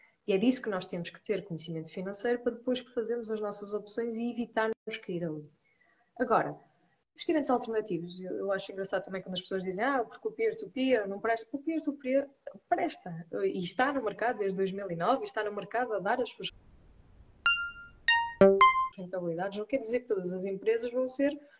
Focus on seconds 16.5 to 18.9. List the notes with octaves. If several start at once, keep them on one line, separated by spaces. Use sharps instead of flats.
F6
A#5
G3
C6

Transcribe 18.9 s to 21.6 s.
rentabilidades. Não quer dizer que todas as empresas vão ser